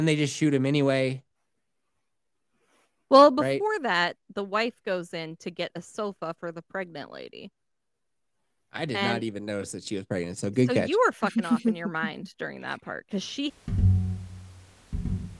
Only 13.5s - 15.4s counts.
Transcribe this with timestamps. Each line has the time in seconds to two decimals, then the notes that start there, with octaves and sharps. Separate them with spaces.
13.68 G2
13.78 F#2
14.93 E2
15.05 F#2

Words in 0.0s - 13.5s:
they just shoot him anyway. Well, Right. before that, the wife goes in to get a sofa for the pregnant lady. I did not even notice that she was pregnant. So good so catch. you were fucking off in your mind during that part because she